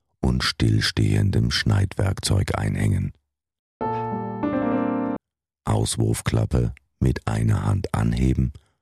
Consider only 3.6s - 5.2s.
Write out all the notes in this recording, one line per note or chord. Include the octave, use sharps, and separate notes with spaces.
A#2 A4
G3
A#2 D4
C4
A#3
G3 C4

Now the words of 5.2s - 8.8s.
Auswurfklappe mit einer Hand anheben